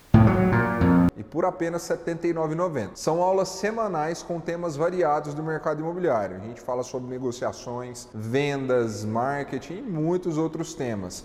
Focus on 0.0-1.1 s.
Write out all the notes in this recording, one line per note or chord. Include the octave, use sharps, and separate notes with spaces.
A2
F#3
A#2
F2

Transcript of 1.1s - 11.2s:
E por apenas R$ 79,90. São aulas semanais com temas variados do mercado imobiliário. A gente fala sobre negociações, vendas, marketing e muitos outros temas.